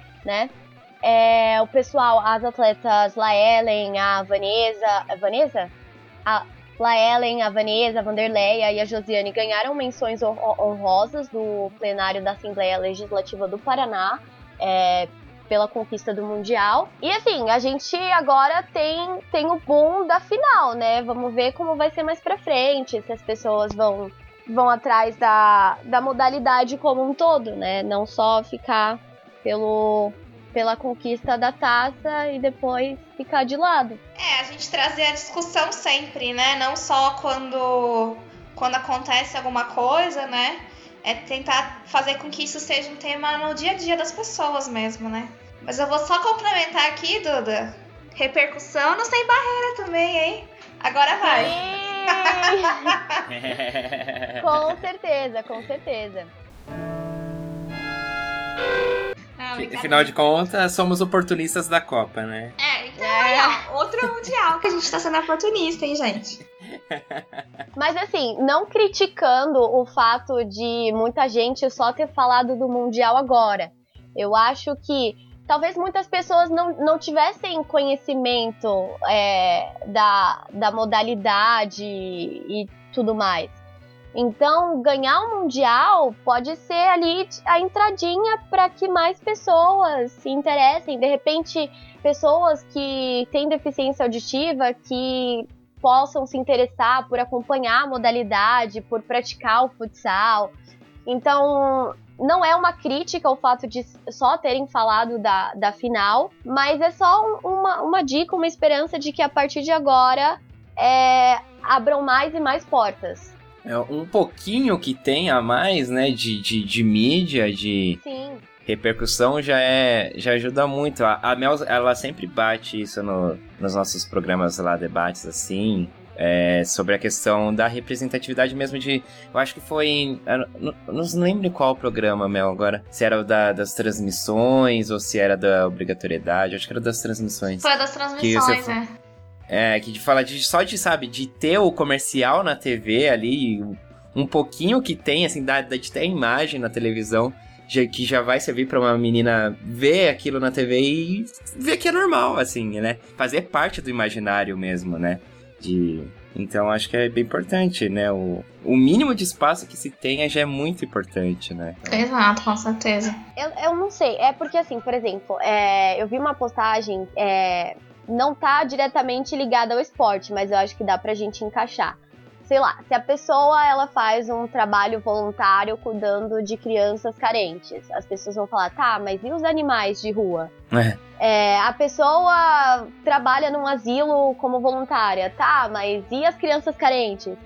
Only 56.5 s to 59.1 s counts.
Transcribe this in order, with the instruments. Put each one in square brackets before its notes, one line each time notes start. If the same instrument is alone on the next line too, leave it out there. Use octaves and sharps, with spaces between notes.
[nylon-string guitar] D3 E3
[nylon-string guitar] D3 [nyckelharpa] F5 G#5
[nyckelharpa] G4 [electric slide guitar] B4 C5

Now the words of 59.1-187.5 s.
Não, Afinal de contas, somos oportunistas da Copa, né? É, então é. ó, outro mundial que a gente tá sendo oportunista, hein, gente? Mas assim, não criticando o fato de muita gente só ter falado do Mundial agora. Eu acho que talvez muitas pessoas não, não tivessem conhecimento é, da, da modalidade e tudo mais. Então, ganhar um mundial pode ser ali a entradinha para que mais pessoas se interessem. De repente, pessoas que têm deficiência auditiva que possam se interessar por acompanhar a modalidade, por praticar o futsal. Então, não é uma crítica o fato de só terem falado da, da final, mas é só uma, uma dica, uma esperança de que a partir de agora é, abram mais e mais portas. É um pouquinho que tem a mais, né, de, de, de mídia, de Sim. repercussão já é já ajuda muito. A, a Mel, ela sempre bate isso no, nos nossos programas lá, debates assim, é, sobre a questão da representatividade mesmo de. Eu acho que foi em. Não, não lembro qual programa, Mel, agora. Se era o da, das transmissões ou se era da obrigatoriedade. Acho que era das transmissões. Foi das transmissões, né? É, que de falar de só de, sabe, de ter o comercial na TV ali, um pouquinho que tem, assim, da, de ter a imagem na televisão, já, que já vai servir para uma menina ver aquilo na TV e ver que é normal, assim, né? Fazer parte do imaginário mesmo, né? De... Então acho que é bem importante, né? O, o mínimo de espaço que se tenha já é muito importante, né? Então... Exato, com certeza. Eu, eu não sei, é porque assim, por exemplo, é, eu vi uma postagem é, não tá diretamente ligada ao esporte, mas eu acho que dá pra gente encaixar. Sei lá, se a pessoa ela faz um trabalho voluntário cuidando de crianças carentes, as pessoas vão falar, tá, mas e os animais de rua? É. É, a pessoa trabalha num asilo como voluntária, tá, mas e as crianças carentes?